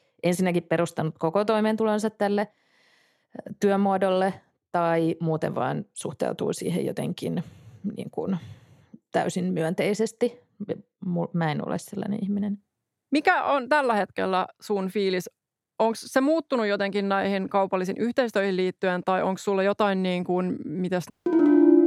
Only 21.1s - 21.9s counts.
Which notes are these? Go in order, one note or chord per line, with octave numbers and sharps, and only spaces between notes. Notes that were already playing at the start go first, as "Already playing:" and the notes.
F4
E4
D4
F4